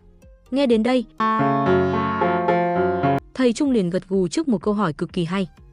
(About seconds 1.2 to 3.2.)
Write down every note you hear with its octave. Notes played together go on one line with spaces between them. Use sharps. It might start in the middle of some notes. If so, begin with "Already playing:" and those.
Already playing: A3
C#3
F#2
A3
F3
F3
F#2
C#3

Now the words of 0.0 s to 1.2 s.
Nghe đến đây,